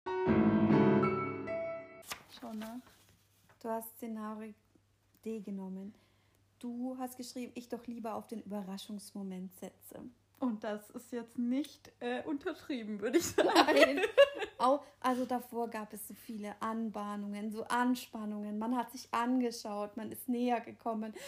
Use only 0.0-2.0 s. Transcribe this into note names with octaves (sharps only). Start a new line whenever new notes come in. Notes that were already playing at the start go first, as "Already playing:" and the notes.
F#4 A#5
A1 G#2 A3 E4
G#2 C#3 G3 E4 F#4 A4
E6 C#7
E5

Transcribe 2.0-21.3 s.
schau nach. Du hast Szenario D genommen. Du hast geschrieben, ich doch lieber auf den Überraschungsmoment setze. Und das ist jetzt nicht äh, untertrieben, würde ich sagen. Nein. Au- also davor gab es so viele Anbahnungen, so Anspannungen. Man hat sich angeschaut, man ist näher gekommen.